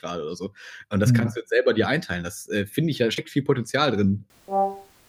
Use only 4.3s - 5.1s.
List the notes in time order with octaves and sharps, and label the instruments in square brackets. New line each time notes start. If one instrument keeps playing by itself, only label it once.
[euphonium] G3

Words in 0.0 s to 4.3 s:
gerade oder so. Und das mhm. kannst du jetzt selber dir einteilen. Das äh, finde ich, da steckt viel Potenzial drin.